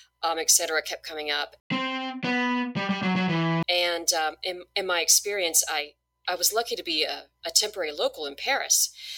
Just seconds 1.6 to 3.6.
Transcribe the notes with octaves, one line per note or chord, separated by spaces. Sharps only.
C4
B3
G3
G3
F#3
F#3
E3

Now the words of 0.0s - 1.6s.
um, et cetera, kept coming up.